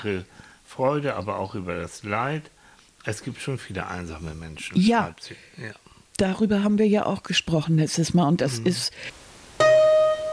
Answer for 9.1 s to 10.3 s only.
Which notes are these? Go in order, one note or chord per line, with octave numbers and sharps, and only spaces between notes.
D#5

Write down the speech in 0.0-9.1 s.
ihre Freude, aber auch über das Leid. Es gibt schon viele einsame Menschen. Ja. ja. Darüber haben wir ja auch gesprochen letztes Mal und das ist,